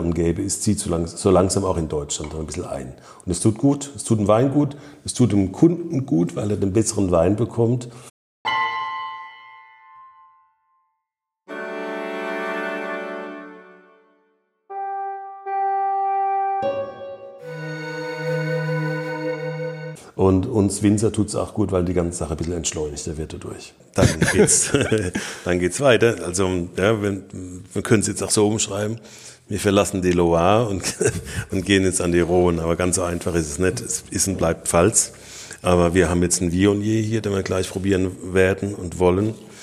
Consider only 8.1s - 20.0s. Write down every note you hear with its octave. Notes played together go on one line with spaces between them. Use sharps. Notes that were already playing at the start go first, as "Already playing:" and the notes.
A5 C6 B6 F#7
F#3 G3 A3 D4
G4
G4
B2 C#5
D#3 B4 A#5 C#7